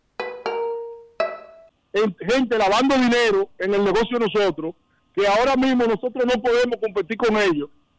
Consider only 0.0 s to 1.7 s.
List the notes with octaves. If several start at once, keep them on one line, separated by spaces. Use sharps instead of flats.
B4
A#4
E5